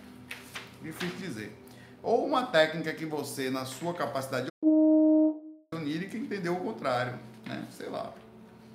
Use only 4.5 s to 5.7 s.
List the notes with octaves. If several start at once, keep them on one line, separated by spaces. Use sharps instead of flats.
D#4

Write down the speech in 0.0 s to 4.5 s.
Difícil dizer. Ou uma técnica que você, na sua capacidade